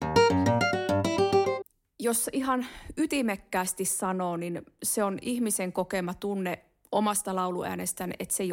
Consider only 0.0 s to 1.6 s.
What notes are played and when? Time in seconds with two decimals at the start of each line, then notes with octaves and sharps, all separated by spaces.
0.02 D#2
0.16 A#4
0.30 F#2
0.46 A#2
0.61 F5
0.73 F#4
0.89 G2
1.04 E4
1.18 G4
1.32 G4
1.46 C5